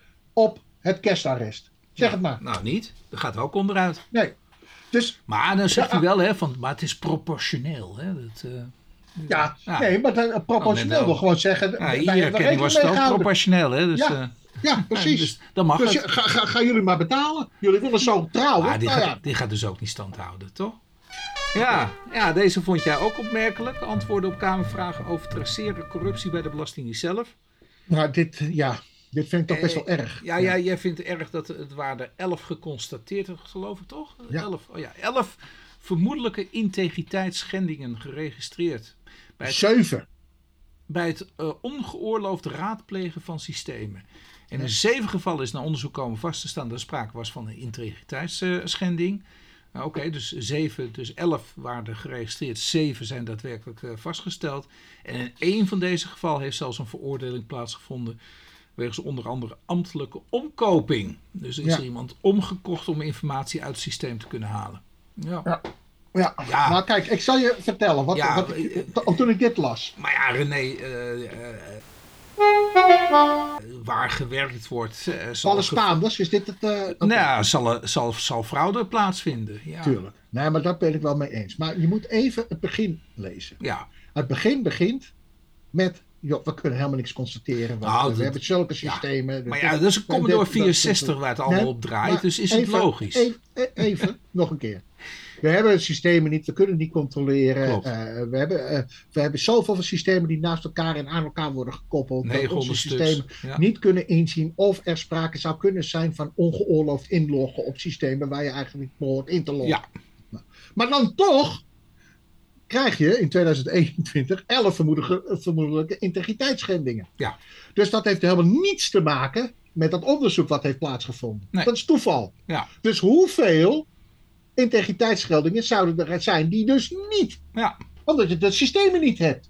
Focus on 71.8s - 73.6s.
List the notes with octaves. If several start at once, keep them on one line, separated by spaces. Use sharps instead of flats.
G#4
F#4
F4
D4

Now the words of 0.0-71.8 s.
op het kerstarrest? Zeg het maar. Nou, niet. Dat gaat ook onderuit. Nee. Dus Maar dan zegt Ja. hij wel, hè, van, maar het is proportioneel. Hè, dat, eh, ja, Ja. nee, maar dan, proportioneel Nou, wil gewoon zeggen. ja, hier was het ook gehouden. proportioneel. Hè, dus, Ja, eh, Ja, precies. dus dan mag Dus het. ga, ga, gaan jullie maar betalen. Jullie willen zo trouwen. Maar die, nou gaat, ja. die gaat dus ook niet stand houden, toch? Ja, ja, deze vond jij ook opmerkelijk. Antwoorden op Kamervragen over traceren corruptie bij de Belastingdienst zelf. Maar dit, ja, dit vind ik toch best wel Eh, erg. Ja, ja. jij vindt het erg dat het waren er 11 geconstateerd, geloof ik toch? Ja. 11, oh ja, 11 vermoedelijke integriteitsschendingen geregistreerd. Bij het, Zeven. bij het eh, ongeoorloofd raadplegen van systemen. En in zeven gevallen is na onderzoek komen vast te staan dat er sprake was van een integriteitsschending. Nou, Oké, dus zeven, dus elf waren er geregistreerd, zeven zijn daadwerkelijk eh, vastgesteld. En in één van deze gevallen heeft zelfs een veroordeling plaatsgevonden. Wegens onder andere ambtelijke omkoping. Dus er is Ja. er iemand omgekocht om informatie uit het systeem te kunnen halen. Ja. Ja. Ja. Ja. maar kijk, ik zal je vertellen. Wat, Ja, wat ik, to- toen ik dit las. Maar ja, René, eh, eh,